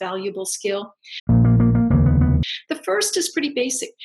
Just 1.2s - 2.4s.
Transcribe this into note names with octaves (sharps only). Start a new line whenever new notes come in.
A#1 A#2 A#3
A#3
A#3
A#3
F1 D#2 C#3 A#3
B3
B3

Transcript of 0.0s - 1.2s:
valuable skill.